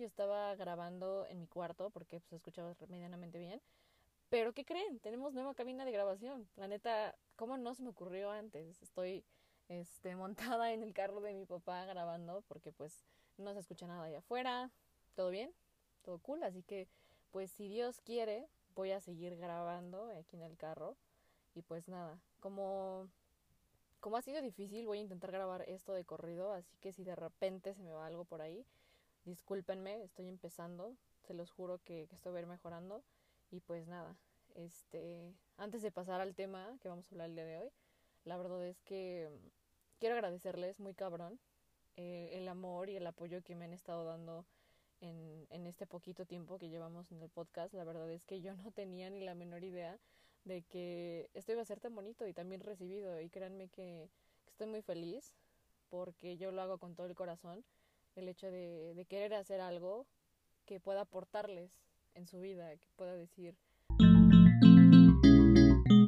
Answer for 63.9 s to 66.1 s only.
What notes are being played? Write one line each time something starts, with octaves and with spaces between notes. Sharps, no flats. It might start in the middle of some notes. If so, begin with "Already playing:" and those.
Already playing: A1
G#2 F3 A3
A1
G#2 F3 A3
A#2
F3 A3 C4
A#2
F3 A3 C4
C2
B2 G#3 C#4 E4
C2
B2 G#3 C#4 E4
B1
B2 G#3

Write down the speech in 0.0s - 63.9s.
Yo estaba grabando en mi cuarto porque pues escuchaba medianamente bien. Pero ¿qué creen? Tenemos nueva cabina de grabación. La neta, ¿cómo no se me ocurrió antes? Estoy este montada en el carro de mi papá grabando porque pues no se escucha nada allá afuera. ¿Todo bien? Todo cool, así que pues si Dios quiere, voy a seguir grabando aquí en el carro. Y pues nada, como, como ha sido difícil, voy a intentar grabar esto de corrido, así que si de repente se me va algo por ahí, discúlpenme, estoy empezando, se los juro que, que estoy a ir mejorando. Y pues nada, este, antes de pasar al tema que vamos a hablar el día de hoy, la verdad es que quiero agradecerles muy cabrón eh, el amor y el apoyo que me han estado dando en, en este poquito tiempo que llevamos en el podcast. La verdad es que yo no tenía ni la menor idea de que esto iba a ser tan bonito y tan bien recibido. Y créanme que, estoy muy feliz porque yo lo hago con todo el corazón. El hecho de, querer hacer algo que pueda aportarles en su vida, que pueda decir,